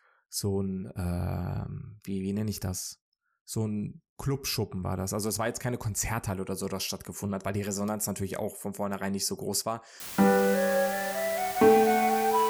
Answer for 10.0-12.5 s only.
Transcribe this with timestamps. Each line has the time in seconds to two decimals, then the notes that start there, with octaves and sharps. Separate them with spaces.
10.18 G3 B4
10.54 C#5
10.90 D5
11.14 E5
11.38 F#5
11.55 F#5
11.61 A3 G5
11.86 F#5
12.09 G5
12.33 B5